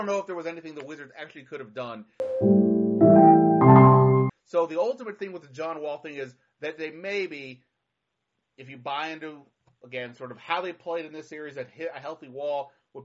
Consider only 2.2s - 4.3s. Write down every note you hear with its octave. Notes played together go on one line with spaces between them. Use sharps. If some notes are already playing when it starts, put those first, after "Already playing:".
Already playing: C5
A2 G3
A2 E3 G3 E5
G5
C3 G3 A5 C6
C6